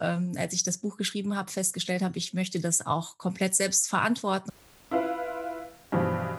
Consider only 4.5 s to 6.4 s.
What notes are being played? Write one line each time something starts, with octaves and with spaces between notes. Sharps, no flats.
E4 F4 B4 F5
G2 B2 E3 F3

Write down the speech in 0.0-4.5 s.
ähm, als ich das Buch geschrieben habe, festgestellt habe, ich möchte das auch komplett selbst verantworten